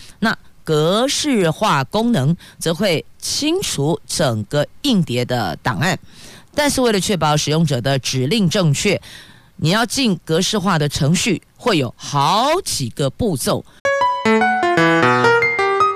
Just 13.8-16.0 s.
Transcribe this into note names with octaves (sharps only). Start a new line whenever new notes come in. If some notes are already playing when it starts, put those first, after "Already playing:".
C#5
B5
A3
F#5
F4
E3
B2
A#4
C7
G4
D#6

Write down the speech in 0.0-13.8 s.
那格式化功能则会清除整个硬碟的档案。但是为了确保使用者的指令正确，你要进格式化的程序会有好几个步骤，